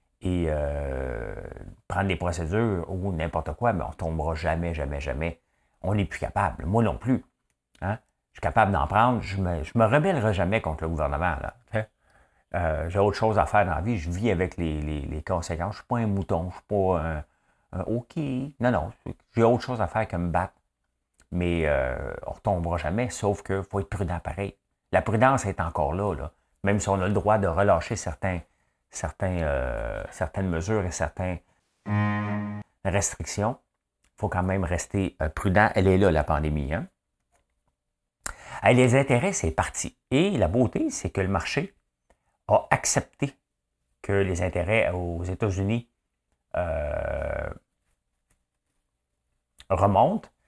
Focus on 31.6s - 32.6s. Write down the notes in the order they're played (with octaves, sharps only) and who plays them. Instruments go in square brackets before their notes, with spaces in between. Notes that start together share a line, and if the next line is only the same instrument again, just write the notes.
[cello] G#2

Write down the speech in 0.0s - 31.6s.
et euh, prendre des procédures ou n'importe quoi, mais on ne tombera jamais, jamais, jamais. On n'est plus capable. Moi non plus. Hein? Je suis capable d'en prendre. Je me, me rebellerai jamais contre le gouvernement. Là. Euh, j'ai autre chose à faire dans la vie. Je vis avec les, conséquences. Je ne suis pas un mouton. Je ne suis pas un, OK. Non, non. J'ai autre chose à faire que me battre. Mais euh, on ne retombera jamais, sauf qu'il faut être prudent pareil. La prudence est encore là, là, Même si on a le droit de relâcher certains, certains, euh, certaines mesures et certaines